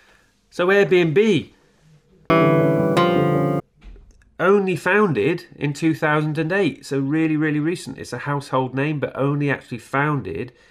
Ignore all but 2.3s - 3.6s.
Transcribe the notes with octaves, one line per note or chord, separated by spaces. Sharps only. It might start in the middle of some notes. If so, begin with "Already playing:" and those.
Already playing: D3 E3 G3 C#4 G4
D3
C#4
G3
F3 G4
D3
C#4